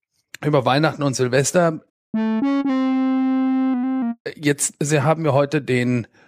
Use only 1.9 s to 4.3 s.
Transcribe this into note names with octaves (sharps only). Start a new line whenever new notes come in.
A3
C#4
C#4
C4
B3
C4
A#3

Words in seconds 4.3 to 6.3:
Jetzt sie haben wir heute den